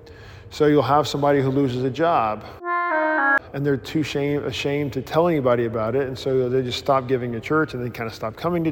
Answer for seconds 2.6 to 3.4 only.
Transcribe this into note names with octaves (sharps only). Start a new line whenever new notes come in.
F4
D#4
C#4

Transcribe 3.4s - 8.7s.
and they're too shame, ashamed to tell anybody about it. And so they just stop giving to church and they kind of stop coming to